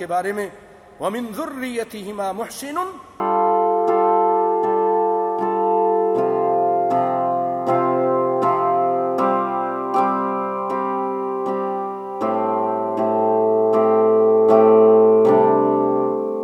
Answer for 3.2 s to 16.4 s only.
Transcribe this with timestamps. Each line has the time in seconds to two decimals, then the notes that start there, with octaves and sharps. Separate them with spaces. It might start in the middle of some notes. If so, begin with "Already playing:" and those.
Already playing: G3 F4 A4
3.87 G3 F4 A4
4.63 G3 F4 A4
5.38 G3 F4 A4
6.15 C3 F3 C4 F4
6.90 C3 F3 C4 F4
7.67 C3 F3 C4 F4
8.42 C3 F3 C4 F4
9.18 G3 C4 G4
9.94 G3 C4 G4
10.70 G3 C4 G4
11.46 G3 C4 G4
12.21 A2 A3 C4 G4
12.97 A2 A3 C4 G4
13.73 A2 A3 C4 G4
14.48 A2 A3 C4 G4
15.25 C3 G3 D4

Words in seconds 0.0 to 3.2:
بارے میں۔ ومن ذریتہما محسن،